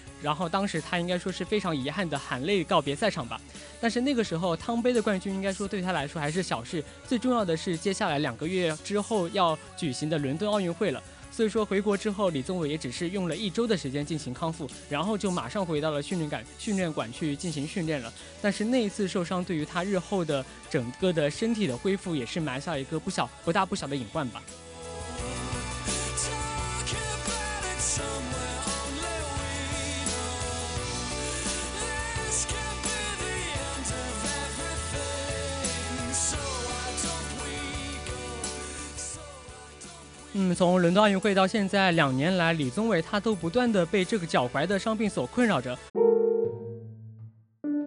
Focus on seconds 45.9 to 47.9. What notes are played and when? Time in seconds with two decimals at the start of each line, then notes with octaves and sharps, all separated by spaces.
45.95 G#3 F#4 A4 A#4
46.44 A2
47.64 D4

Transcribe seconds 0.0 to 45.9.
然后当时他应该说是非常遗憾的含泪告别赛场吧。但是那个时候汤杯的冠军应该说对他来说还是小事，最重要的是接下来两个月之后要举行的伦敦奥运会了。所以说回国之后，李宗伟也只是用了一周的时间进行康复，然后就马上回到了训练馆训练馆去进行训练了。但是那一次受伤，对于他日后的整个的身体的恢复，也是埋下一个不小、不大不小的隐患吧。嗯，从伦敦奥运会到现在两年来，李宗伟他都不断的被这个脚踝的伤病所困扰着。